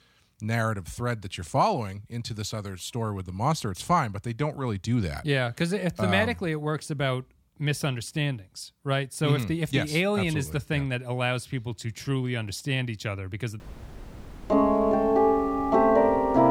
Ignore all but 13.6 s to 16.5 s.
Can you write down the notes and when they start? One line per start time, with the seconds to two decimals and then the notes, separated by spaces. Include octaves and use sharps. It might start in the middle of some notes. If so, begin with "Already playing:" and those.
14.50 G#3 A3 C#4
14.91 A4 G5
15.16 G4 G#5
15.72 A3 C4 G4
15.95 A#4 D5
16.34 C3 A#3 E4 A#4